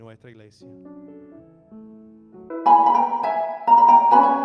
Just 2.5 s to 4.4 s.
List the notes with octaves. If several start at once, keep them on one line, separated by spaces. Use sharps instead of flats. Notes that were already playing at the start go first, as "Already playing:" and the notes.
Already playing: E4 B4
G#5 B5
B5
G5 A#5
E5 G#5
A#5
B5
G5 A#5
C#4 G4 B4 G#5 B5
G#5